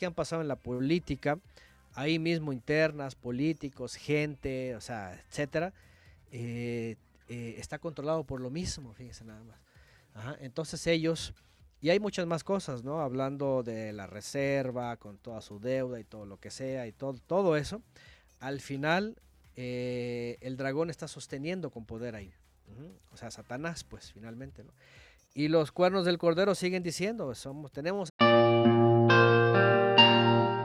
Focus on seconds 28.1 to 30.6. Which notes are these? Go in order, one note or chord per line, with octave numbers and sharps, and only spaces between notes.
A#2 D5
A#2
A#3 C5
G3
A#2 A#5